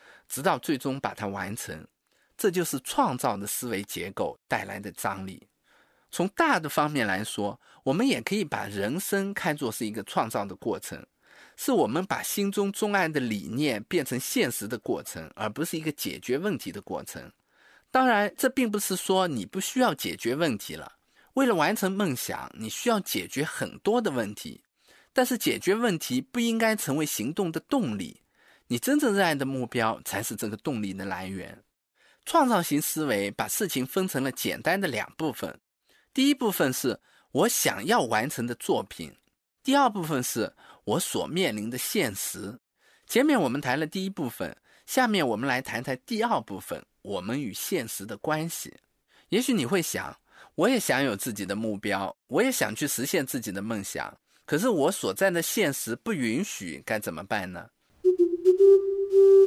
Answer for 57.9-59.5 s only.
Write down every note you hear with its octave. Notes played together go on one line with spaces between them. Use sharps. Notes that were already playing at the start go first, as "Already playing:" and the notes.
F#4
F4
F#4
G4
G4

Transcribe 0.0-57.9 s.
直到最终把它完成。这就是创造的思维结构带来的张力。从大的方面来说，我们也可以把人生看作是一个创造的过程，是我们把心中钟爱的理念变成现实的过程，而不是一个解决问题的过程。当然，这并不是说你不需要解决问题了。为了完成梦想，你需要解决很多的问题，但是解决问题不应该成为行动的动力。你真正热爱的目标才是这个动力的来源。创造型思维把事情分成了简单的两部分。第一部分是我想要完成的作品，第二部分是我所面临的现实。前面我们谈了第一部分，下面我们来谈谈第二部分，我们与现实的关系。也许你会想，我也想有自己的目标，我也想去实现自己的梦想，可是我所在的现实不允许，该怎么办呢？